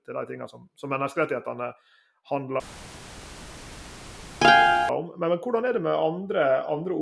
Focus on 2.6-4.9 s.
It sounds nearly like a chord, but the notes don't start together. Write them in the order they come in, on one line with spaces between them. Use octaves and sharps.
G#5 F5 G5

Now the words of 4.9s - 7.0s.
om. Men, men, hvordan er det med andre, andre